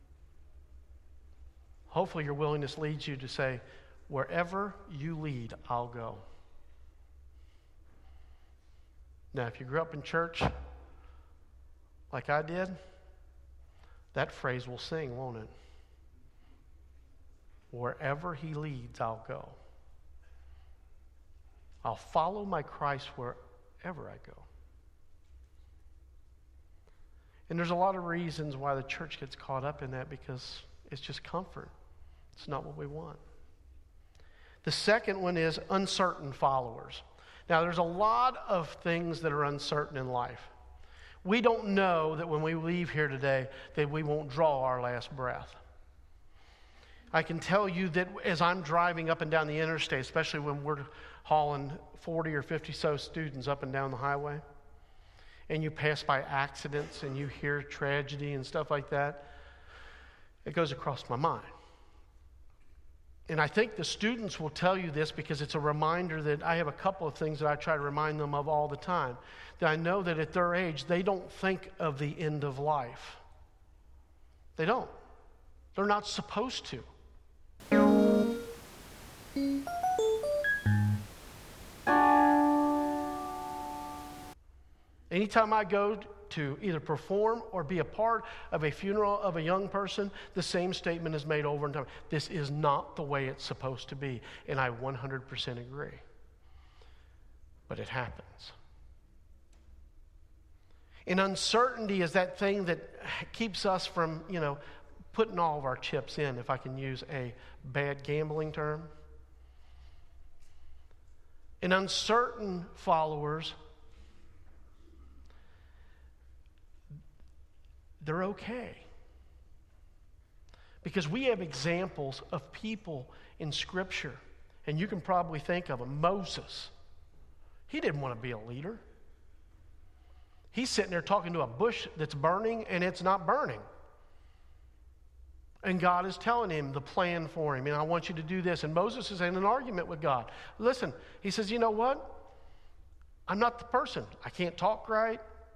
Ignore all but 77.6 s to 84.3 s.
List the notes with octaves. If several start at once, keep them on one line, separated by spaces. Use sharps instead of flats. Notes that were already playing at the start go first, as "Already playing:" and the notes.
G#3 A#3 C#4 A#4
C#4
F5
F#5
A4
D5
G#6
G#2
D4 F#4 G#5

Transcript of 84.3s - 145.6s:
Anytime I go to either perform or be a part of a funeral of a young person, the same statement is made over and over. This is not the way it's supposed to be. And I 100% agree. But it happens. And uncertainty is that thing that keeps us from, you know, putting all of our chips in, if I can use a bad gambling term. And uncertain followers they're okay. Because we have examples of people in Scripture, and you can probably think of them. Moses, he didn't want to be a leader. He's sitting there talking to a bush that's burning, and it's not burning. And God is telling him the plan for him, and I want you to do this. And Moses is in an argument with God. Listen, he says, You know what? I'm not the person. I can't talk right.